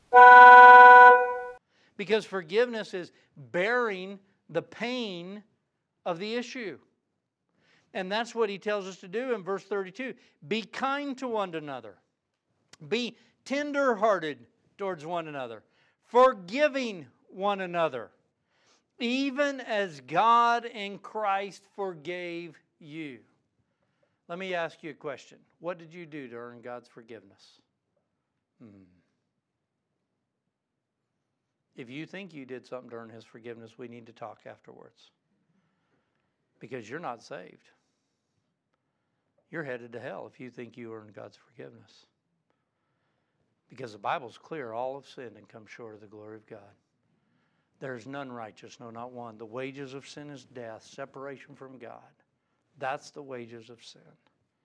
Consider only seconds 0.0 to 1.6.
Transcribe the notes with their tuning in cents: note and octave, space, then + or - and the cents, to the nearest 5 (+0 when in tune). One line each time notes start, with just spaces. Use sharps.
B4 +0 F#5 +20